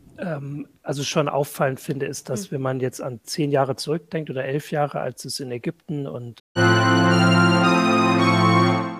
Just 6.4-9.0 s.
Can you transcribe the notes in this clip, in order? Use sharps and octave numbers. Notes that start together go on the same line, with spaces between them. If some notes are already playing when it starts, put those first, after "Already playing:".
A2 F3 C4 F#6
F6
D#6
C#6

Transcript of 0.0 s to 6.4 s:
ähm, also schon auffallend finde, ist, dass mhm. wenn man jetzt an zehn Jahre zurückdenkt oder elf Jahre, als es in Ägypten und